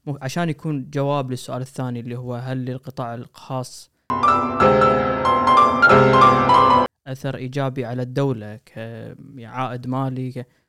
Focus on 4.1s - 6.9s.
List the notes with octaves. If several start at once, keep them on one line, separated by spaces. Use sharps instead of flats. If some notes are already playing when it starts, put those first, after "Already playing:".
Already playing: C2 B5 C6
D6
E6
D2 C3 G#3 C4 E6
E6
C6
C6
D6
F6
C2 C3 G#3 C4 E6
C6
D6
B5
C6
B5